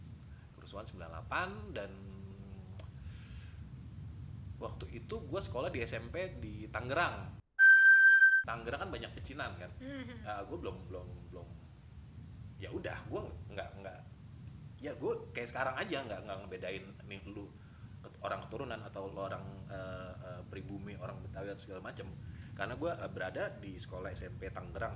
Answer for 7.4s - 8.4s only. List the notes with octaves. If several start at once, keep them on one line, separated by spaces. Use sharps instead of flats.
G6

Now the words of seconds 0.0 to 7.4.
kerusuhan 98 dan waktu itu gue sekolah di SMP di Tangerang.